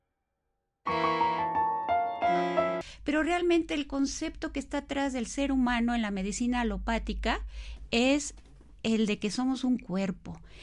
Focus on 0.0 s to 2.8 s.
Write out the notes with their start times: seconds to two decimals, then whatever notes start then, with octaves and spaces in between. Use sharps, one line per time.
0.87 E3 A#3 E4 C#6
1.04 C#6
1.21 A#5
1.38 A5
1.55 A5
1.89 F5
2.22 F3 C#4 E4 F5
2.57 E5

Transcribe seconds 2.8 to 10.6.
pero realmente el concepto que está atrás del ser humano en la medicina alopática es el de que somos un cuerpo.